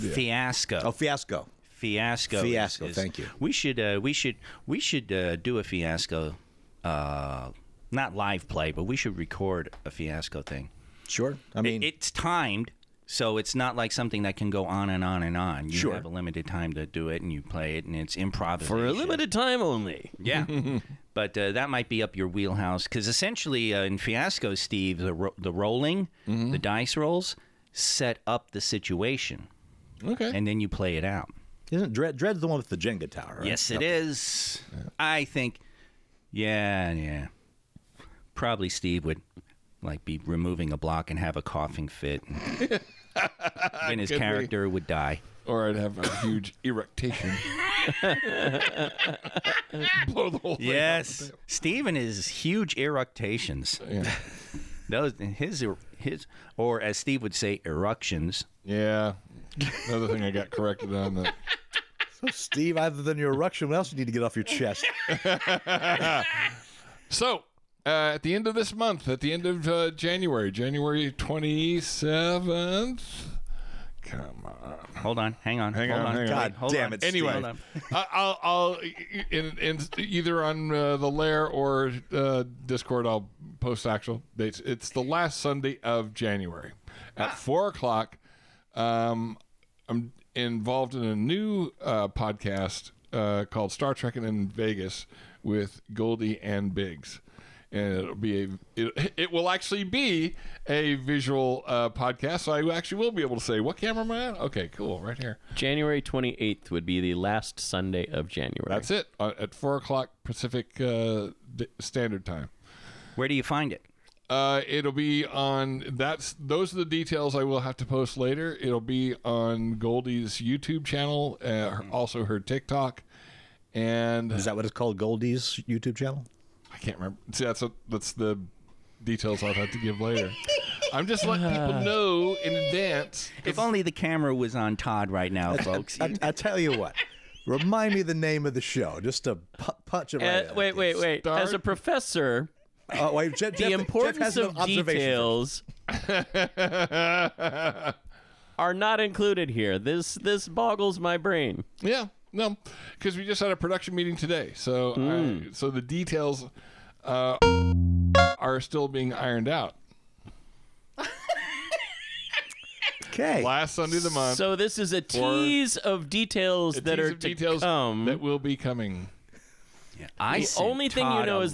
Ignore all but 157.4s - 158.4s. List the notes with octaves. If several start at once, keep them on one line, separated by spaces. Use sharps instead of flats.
F2 A#4
C#5 F5